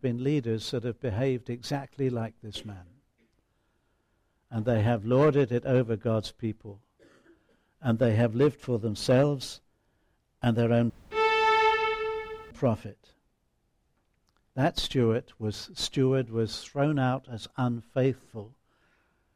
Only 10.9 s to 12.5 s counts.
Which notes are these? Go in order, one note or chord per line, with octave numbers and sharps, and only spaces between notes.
A4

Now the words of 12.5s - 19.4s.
profit. That steward was, steward was thrown out as unfaithful